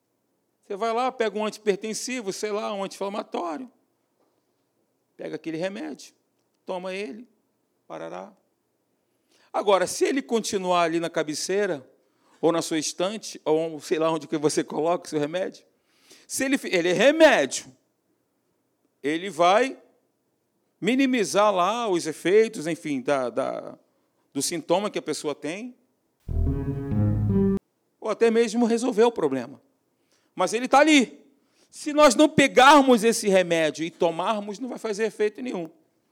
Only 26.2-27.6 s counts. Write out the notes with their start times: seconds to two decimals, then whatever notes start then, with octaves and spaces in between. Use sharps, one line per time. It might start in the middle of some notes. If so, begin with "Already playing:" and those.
26.29 D#1
26.46 C#3
26.66 C#3
26.91 G#2
27.07 G#1
27.29 G3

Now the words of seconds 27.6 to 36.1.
ou até mesmo resolver o problema. Mas ele está ali. Se nós não pegarmos esse remédio e tomarmos, não vai fazer efeito nenhum.